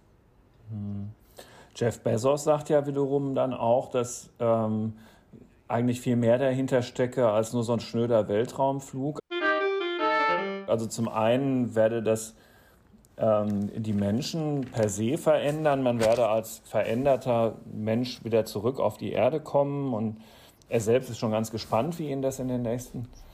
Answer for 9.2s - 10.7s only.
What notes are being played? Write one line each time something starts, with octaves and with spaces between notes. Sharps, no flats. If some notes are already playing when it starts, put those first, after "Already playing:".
F4
D#4 G4
G4
F4
D#4 A4
D4
F3
G3